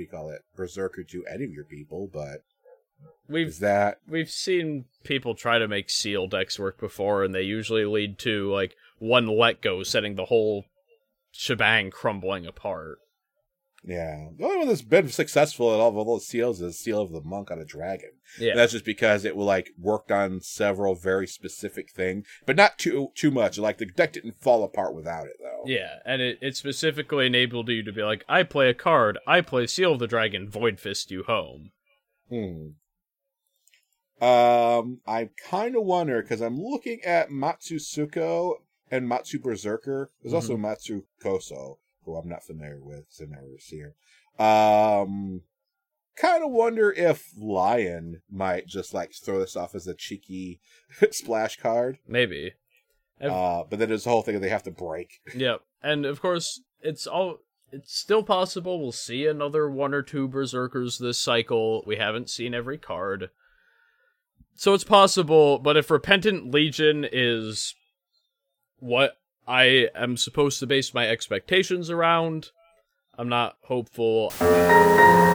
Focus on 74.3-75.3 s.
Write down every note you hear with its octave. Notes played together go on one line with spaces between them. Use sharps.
F2
G#3 A#5 A#6
F3 A#5 A#6